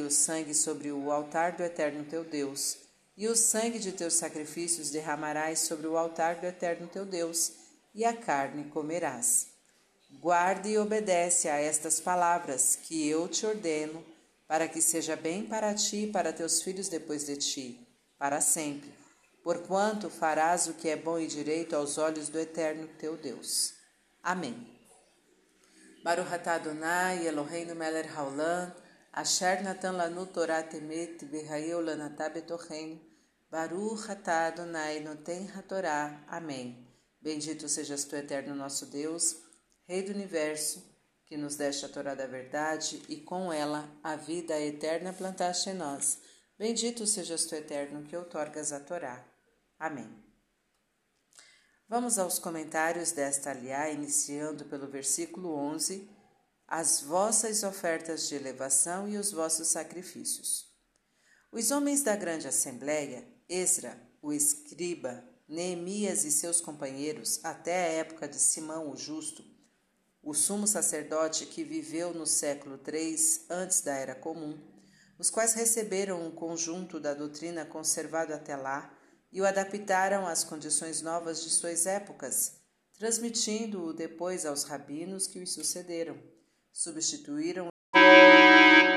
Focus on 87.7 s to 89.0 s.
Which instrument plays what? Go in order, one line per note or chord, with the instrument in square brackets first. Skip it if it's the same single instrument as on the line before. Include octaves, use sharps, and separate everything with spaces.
[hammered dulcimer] F#3 [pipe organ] D#4 E4
[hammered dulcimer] D4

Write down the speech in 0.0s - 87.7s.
e o sangue sobre o altar do Eterno teu Deus e o sangue de teus sacrifícios derramarás sobre o altar do eterno teu Deus, e a carne comerás. Guarde e obedece a estas palavras que eu te ordeno, para que seja bem para ti e para teus filhos depois de ti, para sempre, porquanto farás o que é bom e direito aos olhos do eterno teu Deus. Amém. Baruch Adonai Eloheinu melech haolam, asher natan lanu Torah temet Baruch atah Adonai noten hatorá. Amém. Bendito sejas tu, eterno nosso Deus, Rei do Universo, que nos deste a Torá da verdade e com ela a vida eterna plantaste em nós. Bendito sejas tu, eterno, que outorgas a Torá. Amém. Vamos aos comentários desta aliá, iniciando pelo versículo 11: As vossas ofertas de elevação e os vossos sacrifícios. Os homens da grande assembleia, Esra, o escriba, Neemias e seus companheiros, até a época de Simão o Justo, o sumo sacerdote que viveu no século III antes da Era Comum, os quais receberam um conjunto da doutrina conservado até lá e o adaptaram às condições novas de suas épocas, transmitindo-o depois aos rabinos que os sucederam. Substituíram